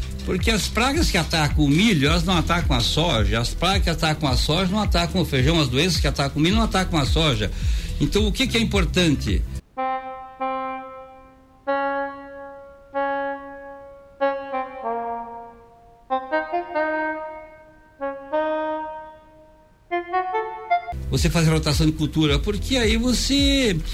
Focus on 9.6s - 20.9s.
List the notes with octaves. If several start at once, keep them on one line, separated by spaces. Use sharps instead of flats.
C4
C4
C#4
C#4
C#4
C4
A#3
C4
D#4
F4
D#4
C#4
D#4
F4
F#4
A4
F5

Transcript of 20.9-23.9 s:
Você fazer rotação de cultura, porque aí você